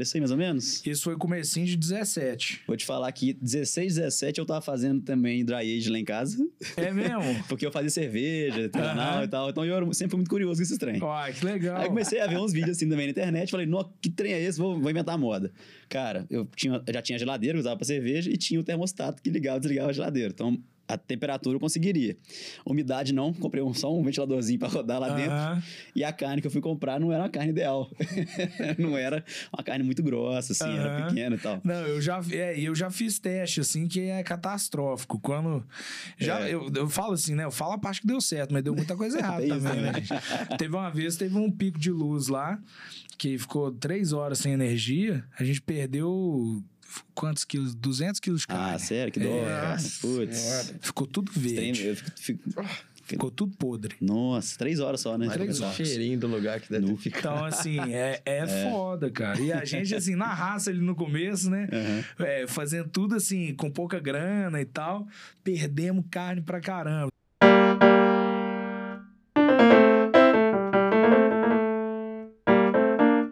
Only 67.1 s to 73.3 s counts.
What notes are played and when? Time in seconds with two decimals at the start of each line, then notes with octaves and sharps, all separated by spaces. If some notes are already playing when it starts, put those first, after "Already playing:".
67.41 G3 A#3
67.81 G3 A#3
69.36 D4
69.48 C4
69.59 A#3
69.70 A3 C4
70.14 C4 E4
70.33 A3
70.53 G3
70.73 G3
70.92 A3
71.03 A#3
71.11 A3 C4
71.31 A3
71.43 A#3
71.50 A3
72.47 G3 A#3
72.74 A3 C4
72.99 A#3 D4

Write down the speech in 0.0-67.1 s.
isso aí mais ou menos? Isso foi comecinho de 17. Vou te falar que 16, 17 eu tava fazendo também dry age lá em casa, É mesmo? porque eu fazia cerveja, artesanal Aham. e tal, então eu era sempre fui muito curioso com esses trem. Ó, que legal. Aí comecei a ver uns vídeos assim também na internet, falei, "Nó, que trem é esse? Vou, vou inventar moda. Cara, eu, tinha, eu já tinha geladeira usava pra cerveja e tinha o termostato que ligava e desligava a geladeira. Então, a temperatura eu conseguiria. Umidade não, comprei um, só um ventiladorzinho para rodar lá dentro. Aham. E a carne que eu fui comprar não era uma carne ideal. não era uma carne muito grossa, assim, era Aham. pequena e tal. Não, eu já, é, eu já fiz teste, assim, que é catastrófico. Quando. Já, É. eu, eu falo assim, né? Eu falo a parte que deu certo, mas deu muita coisa errada isso também, né? também. Teve uma vez, teve um pico de luz lá, que ficou três horas sem energia. A gente perdeu. Quantos quilos? 200 quilos de carne. Ah, sério? Que dó. É. Putz. Ficou tudo verde. eu fico- fico- Ficou tudo podre. Nossa, três horas só, né? Três o horas. cheirinho do lugar que deve ficado. Então, assim, é, é, foda, cara. E a gente, assim, na raça ali no começo, né? É, fazendo tudo assim, com pouca grana e tal, perdemos carne pra caramba.